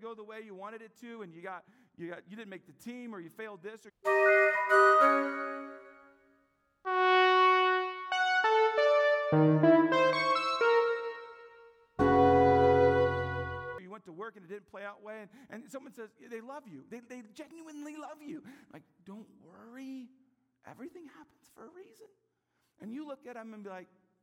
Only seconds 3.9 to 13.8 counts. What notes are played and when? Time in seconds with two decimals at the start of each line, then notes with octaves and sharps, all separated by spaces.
4.05 G4 D#5 A#5 D6
4.26 F#6 C7
4.55 B5
4.70 G4 D#5 F#6
5.01 C#4 C#5 F6
6.87 F#4
8.12 F#5
8.44 A4
8.78 D5
9.32 D#3
9.63 E4
9.92 C5
10.13 C#6
10.35 E6
10.61 A#4
11.99 F1 C#3 C#4 F#4 B4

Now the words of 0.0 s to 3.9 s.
go the way you wanted it to, and you got you got you didn't make the team, or you failed this, or